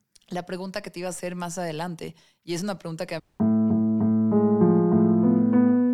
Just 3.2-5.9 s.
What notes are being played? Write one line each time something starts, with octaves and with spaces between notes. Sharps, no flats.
A2
A2
A2
G#3
F3
A2
B3
B3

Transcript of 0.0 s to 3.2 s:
La pregunta que te iba a hacer más adelante, y es una pregunta que a